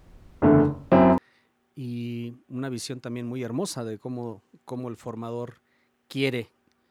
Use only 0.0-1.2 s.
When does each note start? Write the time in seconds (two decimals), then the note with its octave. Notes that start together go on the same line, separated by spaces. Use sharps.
0.42 F#1 E2 D3 A3
0.92 F#2 F#3 C4 E4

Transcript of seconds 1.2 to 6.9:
y una visión también muy hermosa de cómo, cómo el formador quiere